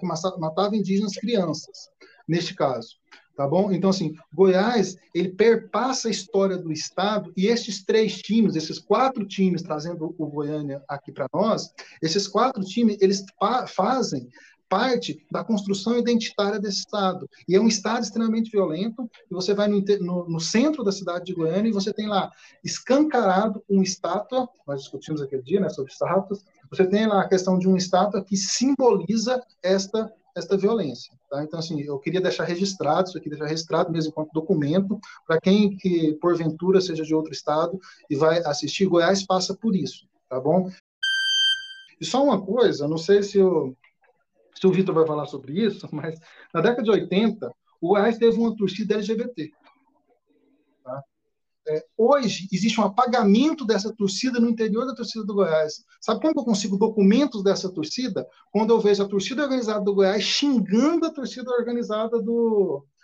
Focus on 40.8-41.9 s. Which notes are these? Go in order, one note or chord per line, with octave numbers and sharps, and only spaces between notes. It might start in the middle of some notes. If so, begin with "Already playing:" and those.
G6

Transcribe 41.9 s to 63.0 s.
E só uma coisa, não sei se o, se o Vitor vai falar sobre isso, mas na década de 80, o Goiás teve uma torcida LGBT. É, hoje, existe um apagamento dessa torcida no interior da torcida do Goiás. Sabe como eu consigo documentos dessa torcida? Quando eu vejo a torcida organizada do Goiás xingando a torcida organizada do,